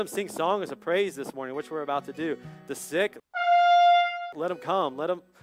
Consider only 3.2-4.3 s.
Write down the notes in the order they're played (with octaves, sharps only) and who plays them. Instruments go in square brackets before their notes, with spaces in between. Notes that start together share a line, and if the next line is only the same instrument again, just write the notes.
[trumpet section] F5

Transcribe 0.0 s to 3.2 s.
them sing songs of praise this morning, which we're about to do. The sick,